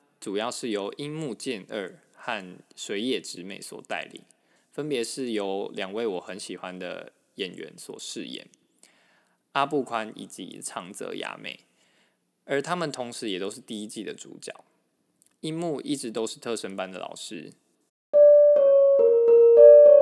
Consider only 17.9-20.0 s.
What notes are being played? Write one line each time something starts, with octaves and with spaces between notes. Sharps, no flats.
D5
C#5
A#4
A#4
D5
C#5